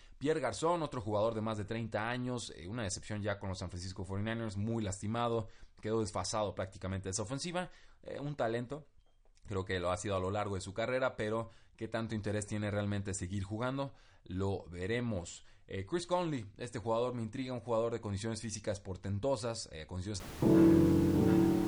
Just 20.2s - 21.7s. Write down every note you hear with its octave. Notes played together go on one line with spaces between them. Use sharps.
F#2 C#3 E3 A3 D4
A2 F#3 A3 D4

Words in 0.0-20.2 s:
Pierre Garzón, otro jugador de más de 30 años, eh, una decepción ya con los San Francisco 49ers, muy lastimado, quedó desfasado prácticamente de esa ofensiva, eh, un talento Creo que lo ha sido a lo largo de su carrera, pero qué tanto interés tiene realmente seguir jugando, lo veremos. Eh, Chris Conley, este jugador me intriga, un jugador de condiciones físicas portentosas, eh, condiciones